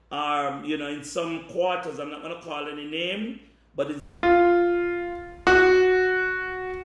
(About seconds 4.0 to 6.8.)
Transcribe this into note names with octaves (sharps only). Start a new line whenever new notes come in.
F4
F#4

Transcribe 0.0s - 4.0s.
Um, you know, in some quarters, I'm not going to call any name, but in